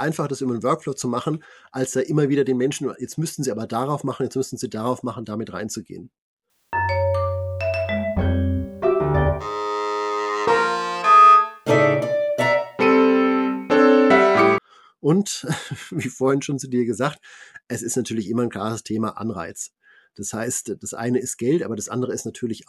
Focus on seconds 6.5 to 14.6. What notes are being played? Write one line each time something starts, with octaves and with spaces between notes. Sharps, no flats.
F#2
C#5
D6
E5
E5
G#3
F2 G3 C#5 G6
F#4 G4 E5 D6
D2
E2 D5 G5
G#2
F3 A#4
A3 G#4
A2 C#3 D#4 A4 D5 E5
D5
D5 E5 F#5 A#5
G3 C4 A4 C#7 D#7
C4 D4 A4 C#5
G3 E5 F#5
A2 E4 G4 D6 C#7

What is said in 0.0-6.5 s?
einfacher, das über einen Workflow zu machen, als da immer wieder den Menschen, jetzt müssten sie aber darauf machen, jetzt müssten sie darauf machen, damit reinzugehen.